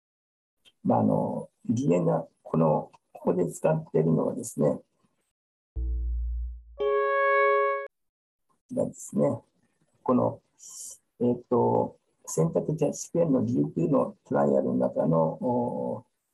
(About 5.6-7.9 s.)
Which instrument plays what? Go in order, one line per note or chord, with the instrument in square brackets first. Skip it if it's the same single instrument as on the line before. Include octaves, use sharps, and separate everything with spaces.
[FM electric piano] A#1
[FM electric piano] G#4 [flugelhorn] C#5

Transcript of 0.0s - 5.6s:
まあ、あの、DNA、この、ここで使っているのはですね、